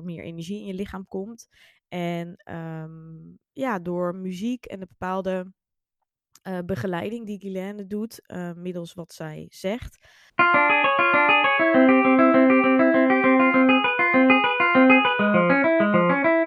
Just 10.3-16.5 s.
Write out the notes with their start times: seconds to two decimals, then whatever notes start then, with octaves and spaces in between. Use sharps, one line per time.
10.39 F4
10.54 D4
10.70 G#4
10.84 C#5
10.99 F4
11.14 D4
11.29 G#4
11.44 C#5
11.59 E4
11.74 C4
11.89 G4
12.05 C4
12.19 E4
12.34 C4
12.50 G4
12.64 C4
12.79 E4
12.94 C4
13.10 G4
13.24 C4
13.39 F4
13.54 C4
13.69 G#4
13.84 B4
13.99 F4
14.14 C4
14.30 G#4
14.44 B4
14.60 F4
14.75 C4
14.90 G#4
15.05 B4
15.19 G#3
15.34 F3
15.50 C#4
15.64 E4
15.80 G#3
15.94 F3
16.09 C#4
16.24 E4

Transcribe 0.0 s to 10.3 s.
meer energie in je lichaam komt. En ja, door muziek en de bepaalde uh, begeleiding die Guylaine doet, uh, middels wat zij zegt,